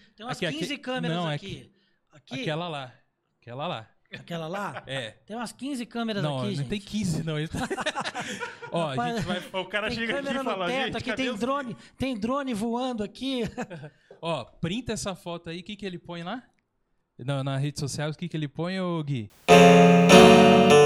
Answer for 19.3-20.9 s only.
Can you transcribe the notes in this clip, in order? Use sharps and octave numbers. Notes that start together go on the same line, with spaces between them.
F2 C#3 F3
G2 D3 F#3 A#3 D#4
D3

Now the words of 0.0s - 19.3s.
Tem umas Aqui, aqui- 15 câmeras não, é aqui. Aqui, Aquela lá. Aquela lá. aquela lá. É. Tem umas 15 câmeras Não, aqui, não gente. tem 15 não. Ele tá- ó, a gente vai... O cara Tem chega aqui e fala, teto, gente, aqui tem os- drone, tem drone voando aqui. Ó, printa essa foto aí. O que, que ele põe lá? Na, na rede social, o que, que ele põe, ô Gui?